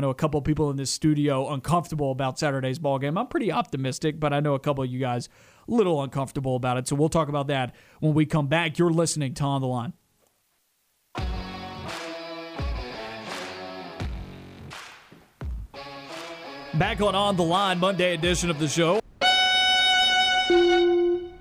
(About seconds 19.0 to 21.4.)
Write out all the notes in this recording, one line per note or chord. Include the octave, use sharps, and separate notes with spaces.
F#5
F4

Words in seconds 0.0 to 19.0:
I know a couple people in this studio uncomfortable about Saturday's ball game. I'm pretty optimistic, but I know a couple of you guys a little uncomfortable about it. So we'll talk about that when we come back. You're listening to On the Line. Back on On the Line, Monday edition of the show.